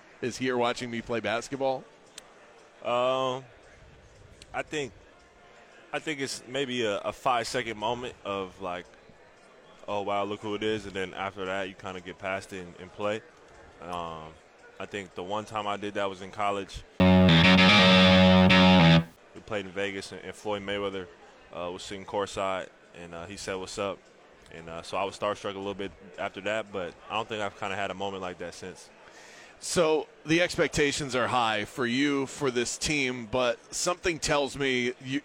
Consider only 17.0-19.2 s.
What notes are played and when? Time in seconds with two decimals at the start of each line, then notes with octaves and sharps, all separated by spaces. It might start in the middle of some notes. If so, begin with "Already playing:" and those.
Already playing: F#2
17.28 E2
17.44 F#2
17.58 F#2
17.69 G#2
17.79 F#2
18.50 F#2
18.79 E2